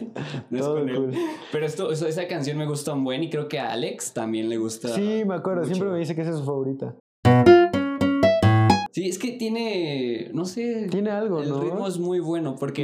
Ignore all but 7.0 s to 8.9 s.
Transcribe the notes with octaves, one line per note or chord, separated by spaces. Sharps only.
B2
F4
C#4
C#4
E5
A2
G#5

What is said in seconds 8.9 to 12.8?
Sí, es que tiene, no sé. Tiene algo, el ¿no? Ritmo es muy bueno porque.